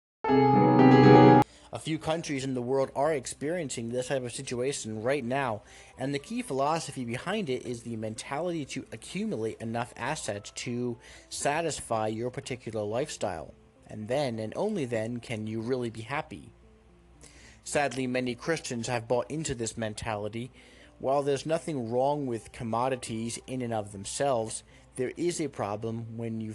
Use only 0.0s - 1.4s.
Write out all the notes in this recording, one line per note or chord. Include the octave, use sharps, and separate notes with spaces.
A4
C3 G#4
D#3 F#3 B3
C3 G4
G#4
D#3 F#3 B3 G#4
G#4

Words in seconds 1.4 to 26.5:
A few countries in the world are experiencing this type of situation right now, and the key philosophy behind it is the mentality to accumulate enough assets to satisfy your particular lifestyle. And then, and only then, can you really be happy. Sadly, many Christians have bought into this mentality. While there's nothing wrong with commodities in and of themselves, there is a problem when you